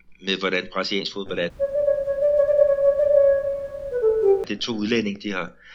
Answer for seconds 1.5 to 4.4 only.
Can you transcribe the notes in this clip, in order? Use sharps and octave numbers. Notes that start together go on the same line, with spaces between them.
C#5
D5
C#5
C#5
D5
C#5
D5
C#5
C#5
C#5
D5
C#5
B4
A4
G4